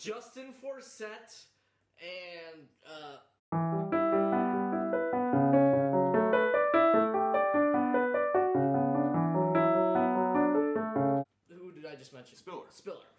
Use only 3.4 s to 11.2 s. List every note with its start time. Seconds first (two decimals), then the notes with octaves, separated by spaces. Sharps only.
3.52 E3
3.72 G3
3.92 E4
4.12 G3
4.32 B3
4.53 G3
4.72 E4
4.93 B4
5.13 B3
5.33 C#3
5.53 C#4
5.73 C#3
5.93 F#3
6.14 A3
6.33 B4
6.54 D5
6.74 E4
6.94 A3
7.14 G4
7.34 D5
7.54 D4
7.74 B3
7.94 B4
8.14 D5
8.34 F#4
8.54 C#3
8.74 B3
8.94 D4
9.14 E3
9.34 F#3
9.55 E4
9.75 F#3
9.95 B3
10.15 F#3
10.34 D4
10.55 A4
10.75 A3
10.96 C#3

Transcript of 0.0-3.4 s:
Too. Justin Forsett, and uh,